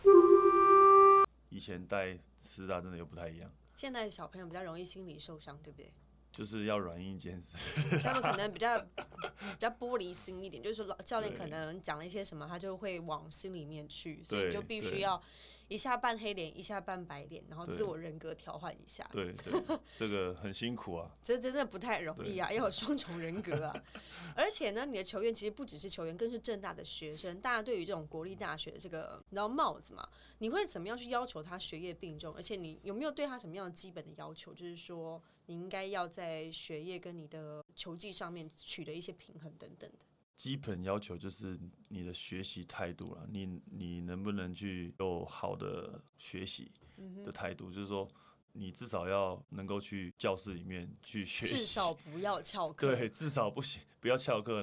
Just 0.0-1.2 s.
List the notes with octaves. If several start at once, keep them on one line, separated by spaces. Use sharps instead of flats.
G4
F4
G4